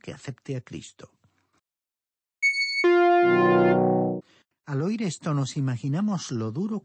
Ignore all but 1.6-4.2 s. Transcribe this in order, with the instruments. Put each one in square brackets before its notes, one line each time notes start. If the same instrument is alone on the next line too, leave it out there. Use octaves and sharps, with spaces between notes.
[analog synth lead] C#7
F4
[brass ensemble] B2 D#3 F#3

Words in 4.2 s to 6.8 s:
Al oír esto nos imaginamos lo duro